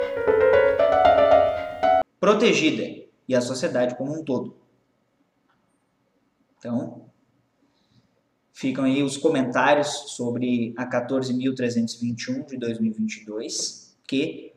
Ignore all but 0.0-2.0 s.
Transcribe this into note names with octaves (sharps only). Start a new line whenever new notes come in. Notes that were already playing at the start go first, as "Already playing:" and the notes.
Already playing: B4 C#5
A#4
A4 B4
A#4 C5
B4 C#5
D5 E5
E5 F#5
D#5 F5
D5 E5
D#5 F5
E5 F#5